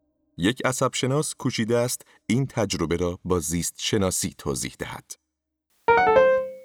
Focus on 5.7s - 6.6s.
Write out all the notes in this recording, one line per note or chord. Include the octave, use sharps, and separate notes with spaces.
A#4
F#5
A4
C5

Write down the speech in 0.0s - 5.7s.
یک عصب شناس کوشیده است این تجربه را با زیست شناسی توضیح دهد.